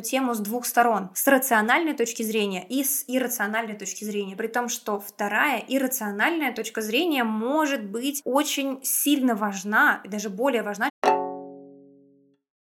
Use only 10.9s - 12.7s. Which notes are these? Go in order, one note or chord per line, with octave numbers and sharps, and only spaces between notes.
C#3 F#3 A5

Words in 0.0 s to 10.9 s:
тему с двух сторон. С рациональной точки зрения и с иррациональной точки зрения. При том, что вторая иррациональная точка зрения может быть очень сильно важна, даже более важна,